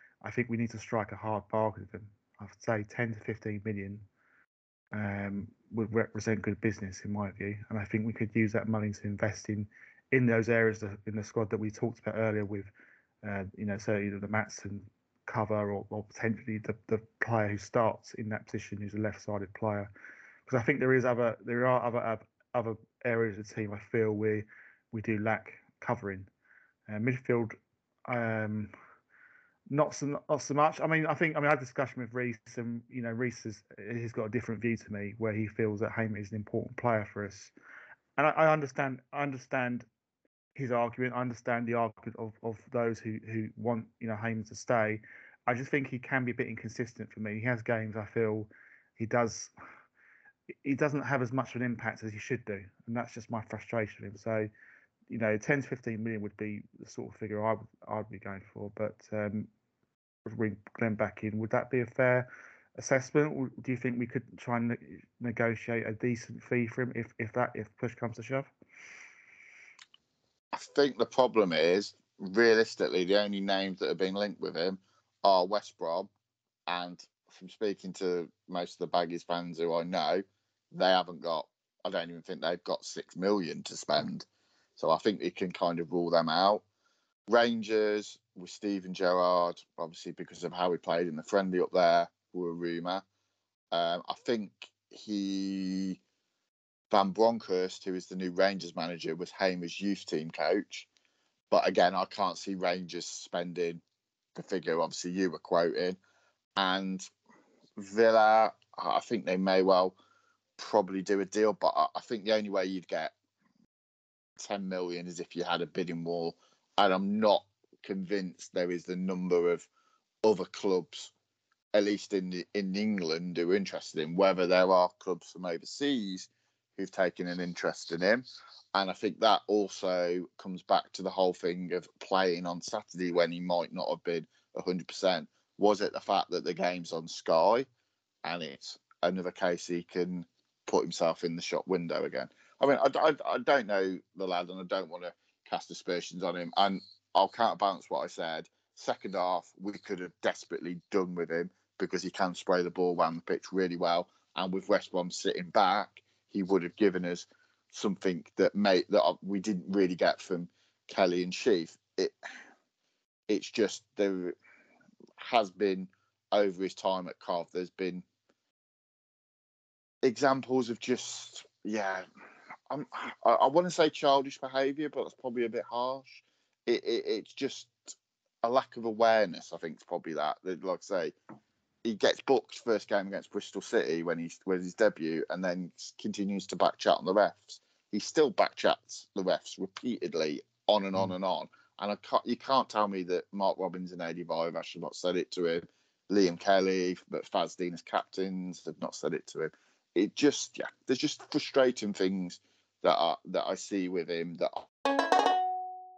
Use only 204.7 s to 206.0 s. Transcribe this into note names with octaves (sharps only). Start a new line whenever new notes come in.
C#4
E4
F#4
G#4
F#4